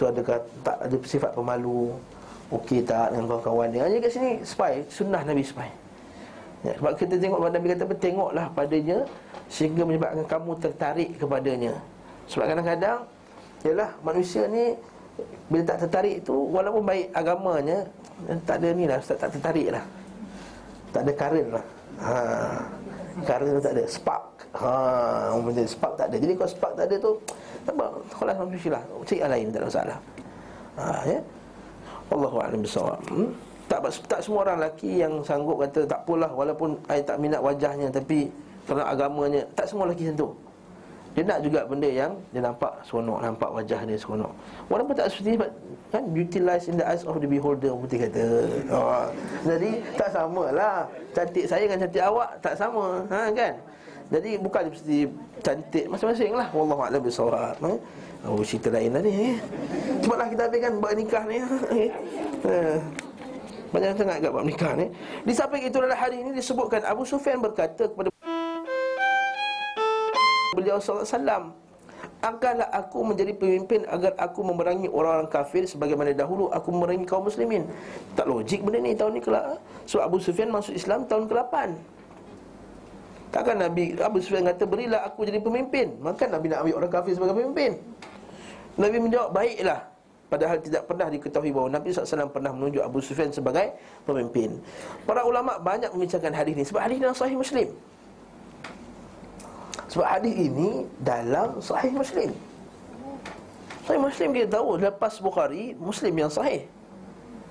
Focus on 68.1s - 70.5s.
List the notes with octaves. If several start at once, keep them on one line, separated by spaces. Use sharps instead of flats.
E4
C5
G5
G#5
A4
C6